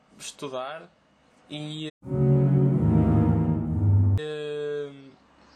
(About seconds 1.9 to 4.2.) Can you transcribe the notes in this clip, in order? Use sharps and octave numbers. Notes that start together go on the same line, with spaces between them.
D2 C#3 F#3
G#1 D#2 A2 D#3 E3 A#3
E2 G2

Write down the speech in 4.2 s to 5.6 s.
Uh,